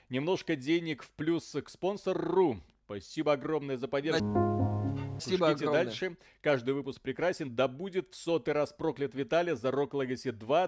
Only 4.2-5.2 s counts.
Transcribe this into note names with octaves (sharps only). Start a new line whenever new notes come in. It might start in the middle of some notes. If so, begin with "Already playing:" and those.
Already playing: G#2 G#3
G#2 F4
G#2
C#3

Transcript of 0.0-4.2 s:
Немножко денег в плюс к спонсору. Спасибо огромное за поддержку.